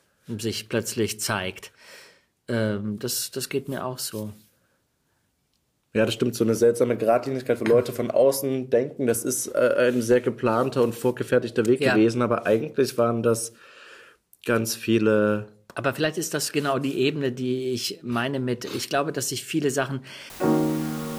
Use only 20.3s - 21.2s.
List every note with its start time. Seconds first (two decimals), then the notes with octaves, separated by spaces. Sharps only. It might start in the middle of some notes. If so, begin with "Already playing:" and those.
20.40 D#3 A#3 C#4 F#4